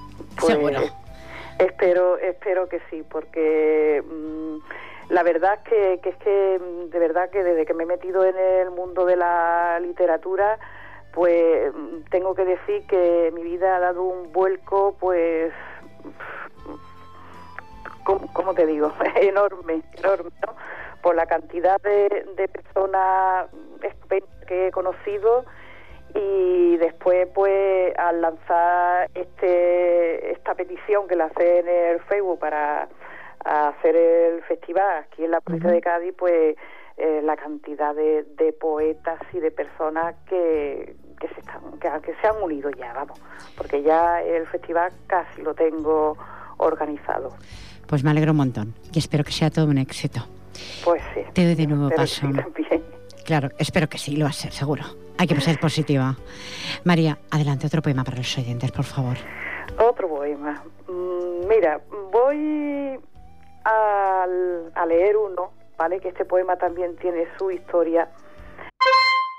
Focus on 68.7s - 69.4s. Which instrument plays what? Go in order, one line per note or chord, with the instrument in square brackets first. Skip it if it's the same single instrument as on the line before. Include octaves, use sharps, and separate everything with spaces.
[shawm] C6
C5
C6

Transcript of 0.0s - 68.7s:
Pues, seguro. Espero, espero que sí, porque mm, la verdad que, que es que mm, de verdad que desde que me he metido en el mundo de la literatura, pues mm, tengo que decir que mi vida ha dado un vuelco, pues, ¿cómo, te digo? enorme, enorme, ¿no? Por la cantidad de, de personas que he conocido y después pues al lanzar este esta petición que la hace en el Facebook para hacer el festival aquí en la provincia de Cádiz pues eh, la cantidad de, de, poetas y de personas que, que se están que, se han unido ya vamos porque ya el festival casi lo tengo organizado pues me alegro un montón y espero que sea todo un éxito pues sí te doy de nuevo paso claro espero que sí lo va a ser seguro hay que ser positiva. María, adelante, otro poema para los oyentes, por favor. Otro poema. Mm, mira, voy a, leer uno, ¿vale? Que este poema también tiene su historia,